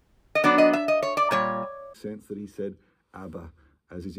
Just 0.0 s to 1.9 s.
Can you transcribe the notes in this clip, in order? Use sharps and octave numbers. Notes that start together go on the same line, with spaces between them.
D#5
F#3 B3 D4 D5
D#5
E5
D#5
C#5
D5
A#2 G3 C#5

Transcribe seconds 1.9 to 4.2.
sense that he said Abba as he's